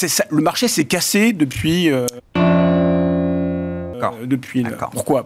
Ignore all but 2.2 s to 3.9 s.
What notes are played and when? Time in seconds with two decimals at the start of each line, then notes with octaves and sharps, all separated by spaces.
2.35 F2 F3 C#4 D4 E5 C6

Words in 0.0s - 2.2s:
le marché s'est cassé depuis.